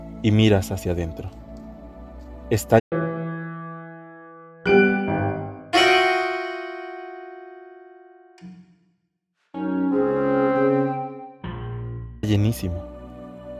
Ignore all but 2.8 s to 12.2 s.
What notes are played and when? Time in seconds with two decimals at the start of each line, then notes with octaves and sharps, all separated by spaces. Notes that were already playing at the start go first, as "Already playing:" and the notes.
2.92 E3
4.66 G3 B3 G4 F#6 D7
5.07 G#1
5.73 F4 F#4 D#5 E5 F#5 G5
9.54 F#2 C#4 D#4
9.92 C#2 C4 G#4
10.55 C#3 G5
11.44 A#1 F3